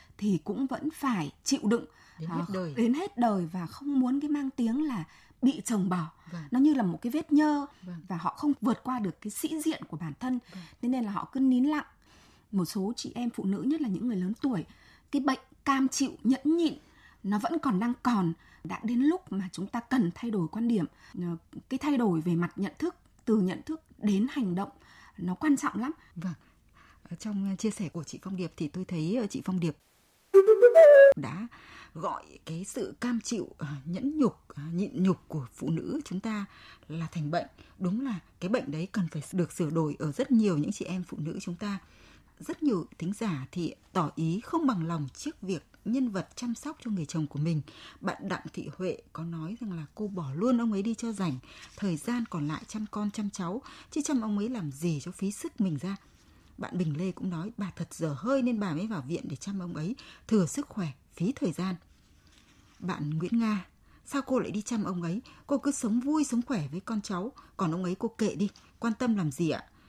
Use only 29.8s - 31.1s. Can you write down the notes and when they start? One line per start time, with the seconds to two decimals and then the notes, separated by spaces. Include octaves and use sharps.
30.34 G4
30.47 A4
30.61 B4
30.75 E5
30.84 D5
30.94 C#5